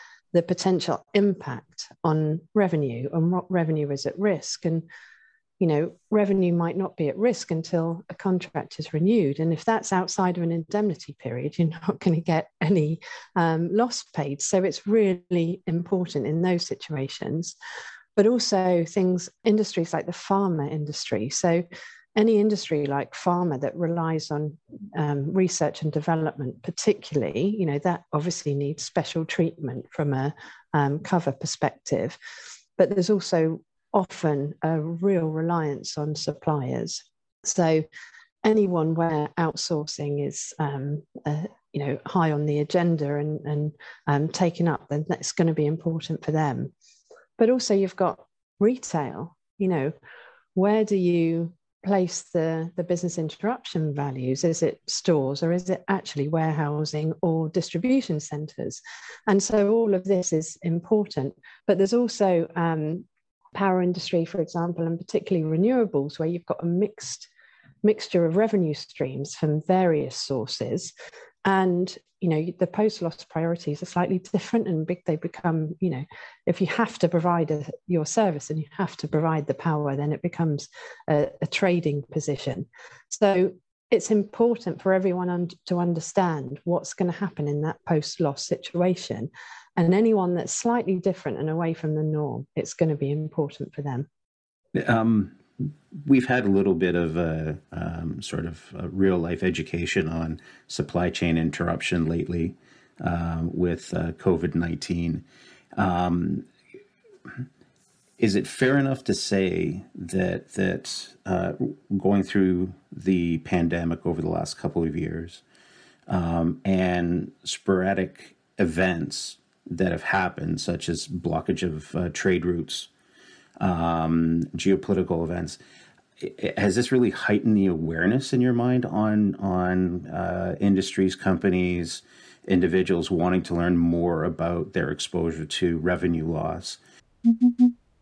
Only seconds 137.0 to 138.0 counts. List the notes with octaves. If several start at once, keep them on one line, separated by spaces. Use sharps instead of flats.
A#3
B3
B3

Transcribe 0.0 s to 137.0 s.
the potential impact on revenue and what revenue is at risk. And, you know, revenue might not be at risk until a contract is renewed. And if that's outside of an indemnity period, you're not going to get any um, loss paid. So it's really important in those situations. But also things, industries like the pharma industry. So any industry like pharma that relies on um, research and development, particularly, you know, that obviously needs special treatment from a um, cover perspective. But there's also often a real reliance on suppliers. So anyone where outsourcing is, um, uh, you know, high on the agenda and, and um, taken up, then that's going to be important for them. But also you've got retail, you know, where do you place the, the business interruption values? Is it stores or is it actually warehousing or distribution centres? And so all of this is important. But there's also um, power industry, for example, and particularly renewables, where you've got a mixed mixture of revenue streams from various sources. And you know the post loss priorities are slightly different and big they become you know if you have to provide a, your service and you have to provide the power then it becomes a, a trading position. So it's important for everyone un- to understand what's going to happen in that post loss situation. And anyone that's slightly different and away from the norm it's going to be important for them. Um, we've had a little bit of a um, sort of a real life education on supply chain interruption lately um, with uh, COVID 19. Um, is it fair enough to say that that uh, going through the pandemic over the last couple of years um, and sporadic events that have happened, such as blockage of uh, trade routes, um, geopolitical events. Has this really heightened the awareness in your mind on on uh, industries, companies, individuals wanting to learn more about their exposure to revenue loss,